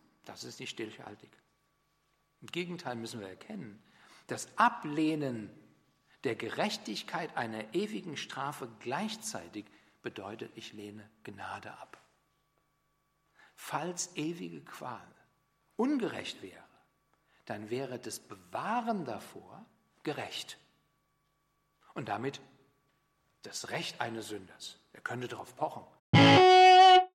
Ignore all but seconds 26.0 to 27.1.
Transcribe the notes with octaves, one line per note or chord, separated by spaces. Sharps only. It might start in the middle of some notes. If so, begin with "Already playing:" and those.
E3 C#4
F#4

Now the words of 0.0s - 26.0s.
das ist nicht stichhaltig. Im Gegenteil müssen wir erkennen, das Ablehnen der Gerechtigkeit einer ewigen Strafe gleichzeitig bedeutet, ich lehne Gnade ab. Falls ewige Qual ungerecht wäre, dann wäre das Bewahren davor gerecht. Und damit das Recht eines Sünders. Er könnte darauf pochen,